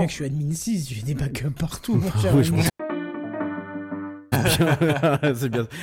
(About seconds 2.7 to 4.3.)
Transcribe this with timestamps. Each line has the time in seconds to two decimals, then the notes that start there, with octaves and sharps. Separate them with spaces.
2.79 D#4
2.89 F3 D4
3.06 F3
3.14 D4
3.23 A2
3.33 D#4
3.40 G2 D4
3.57 G2
3.74 G2
3.91 G2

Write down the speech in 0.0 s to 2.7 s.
bien que je suis admin 6, j'ai des backups partout, mon cher. Oui, je m'en ami.